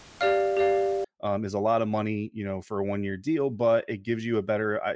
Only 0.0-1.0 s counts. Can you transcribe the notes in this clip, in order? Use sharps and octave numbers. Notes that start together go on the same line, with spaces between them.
G4 D5 F5 F6
G4 D5 F5